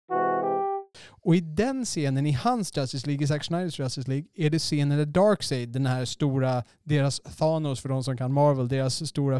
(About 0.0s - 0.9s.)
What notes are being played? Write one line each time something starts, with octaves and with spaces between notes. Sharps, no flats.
C3 E3 G#3 F#4
G4